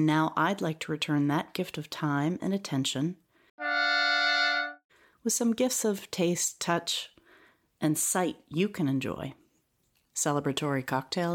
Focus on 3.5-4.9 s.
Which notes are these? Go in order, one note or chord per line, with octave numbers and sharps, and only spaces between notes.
D4 F5 F#5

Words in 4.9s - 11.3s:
with some gifts of taste, touch, and sight you can enjoy. Celebratory cocktail,